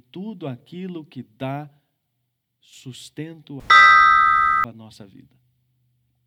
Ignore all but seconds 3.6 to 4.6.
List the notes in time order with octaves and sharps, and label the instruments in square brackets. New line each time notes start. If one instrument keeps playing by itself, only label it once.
[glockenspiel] D#6 E6 G6 B6